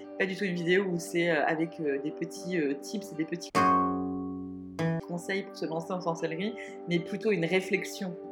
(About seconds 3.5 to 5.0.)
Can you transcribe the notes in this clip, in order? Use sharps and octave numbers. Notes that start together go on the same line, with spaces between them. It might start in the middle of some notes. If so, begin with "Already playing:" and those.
F#2 F#4 G#4 C5
E3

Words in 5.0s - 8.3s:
conseils pour se lancer en sorcellerie, mais plutôt une réflexion